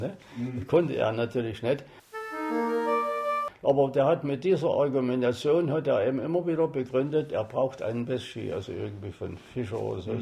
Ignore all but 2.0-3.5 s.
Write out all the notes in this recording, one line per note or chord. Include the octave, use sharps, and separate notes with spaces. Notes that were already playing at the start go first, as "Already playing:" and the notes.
A4
D#4
A#3
A#4
D5
D5
D5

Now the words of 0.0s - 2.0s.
Ne? Mhm. Konnte er natürlich nicht.